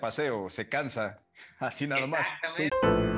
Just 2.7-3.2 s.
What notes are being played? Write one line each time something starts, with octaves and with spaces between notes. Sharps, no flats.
C5
A#1 A2 F3 A4 B4